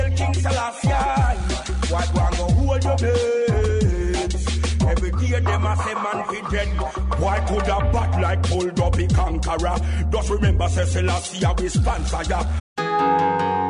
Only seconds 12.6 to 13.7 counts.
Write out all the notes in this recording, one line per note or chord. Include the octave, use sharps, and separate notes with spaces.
E3 G#4
F#2
F#2
F#2